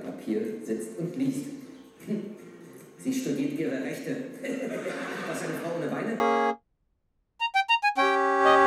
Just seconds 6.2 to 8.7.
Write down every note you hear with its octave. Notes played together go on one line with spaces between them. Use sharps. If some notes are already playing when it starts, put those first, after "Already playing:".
Already playing: A#3 C#4 G#4
A#5
G5
A#5
G#5
C#4 G4 G5
D#5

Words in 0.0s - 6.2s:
Papier sitzt und liest? Hm. Sie studiert ihre Rechte. Was eine Frau ohne Beine?